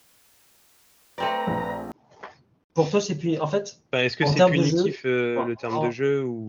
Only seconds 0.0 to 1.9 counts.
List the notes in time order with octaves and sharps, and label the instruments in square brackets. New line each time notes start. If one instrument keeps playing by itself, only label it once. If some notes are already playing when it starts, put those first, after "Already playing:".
[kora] A3 C4 D5 [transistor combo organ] B4 A#5
[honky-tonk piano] A#1